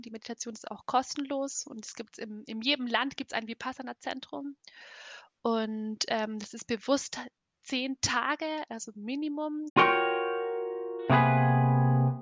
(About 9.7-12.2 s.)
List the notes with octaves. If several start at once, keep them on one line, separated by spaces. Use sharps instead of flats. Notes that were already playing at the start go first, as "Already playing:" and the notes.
F4 F#4 A#4 C#5 G5
C3 A#3 B3 G#4 B4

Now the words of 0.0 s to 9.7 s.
Die Meditation ist auch kostenlos und es gibt im, in jedem Land gibt es ein Vipassana-Zentrum. Und ähm, das ist bewusst zehn Tage, also Minimum.